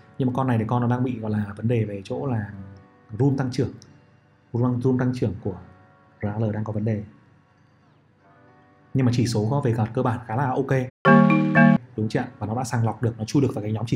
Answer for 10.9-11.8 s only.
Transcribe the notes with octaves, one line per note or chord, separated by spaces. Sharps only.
D#3 G3 A#3 G4
D#4
D#3 G3 A#3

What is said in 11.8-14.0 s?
đúng chưa và nó đã sàng lọc được nó chui được vào cái nhóm chỉ